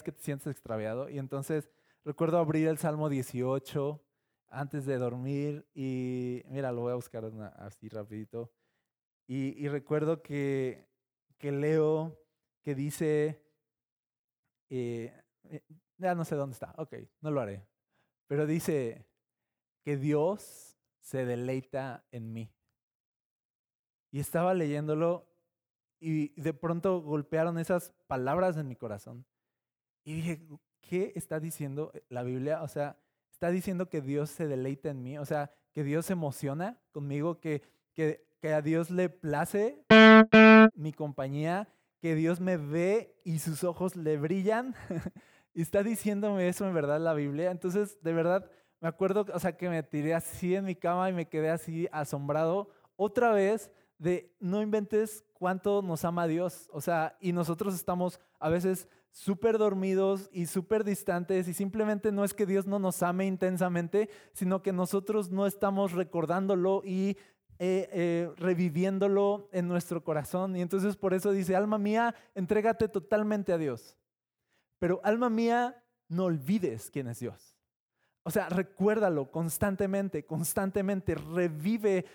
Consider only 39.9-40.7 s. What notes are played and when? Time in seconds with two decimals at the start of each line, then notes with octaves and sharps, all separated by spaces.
39.91 A3
40.34 A3